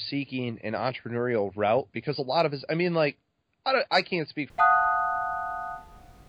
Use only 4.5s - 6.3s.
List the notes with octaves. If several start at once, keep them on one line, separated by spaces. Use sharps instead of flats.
F5 F#5 A5 D#6 F#6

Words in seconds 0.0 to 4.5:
seeking an entrepreneurial route, because a lot of us, I mean, like, I, I can't speak